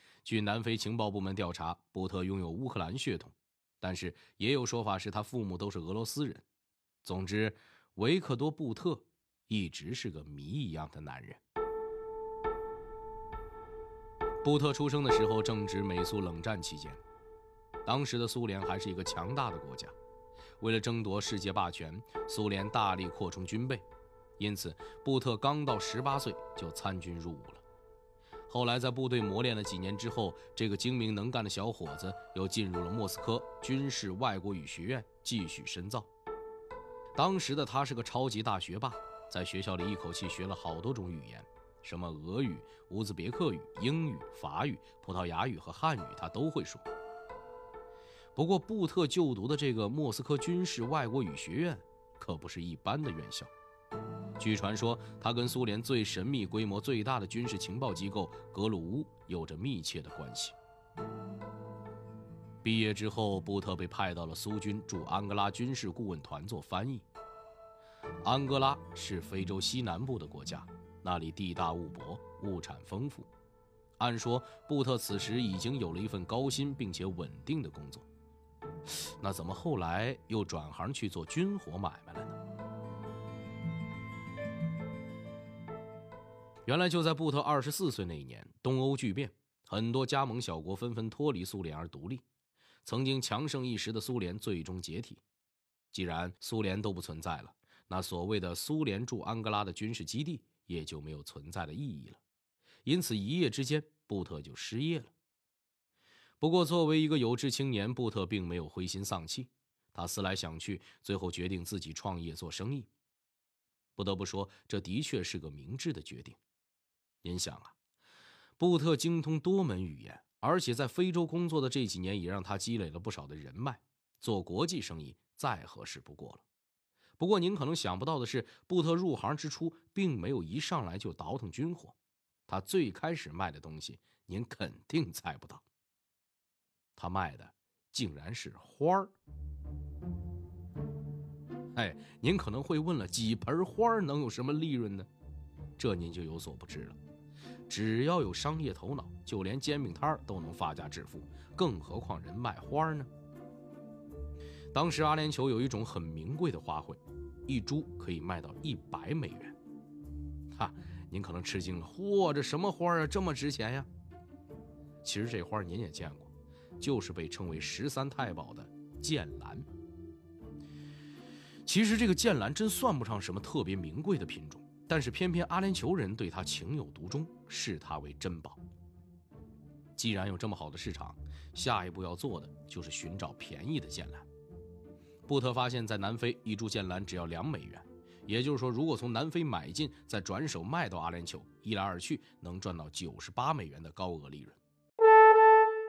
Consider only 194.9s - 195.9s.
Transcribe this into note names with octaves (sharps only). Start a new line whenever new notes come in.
A4
A4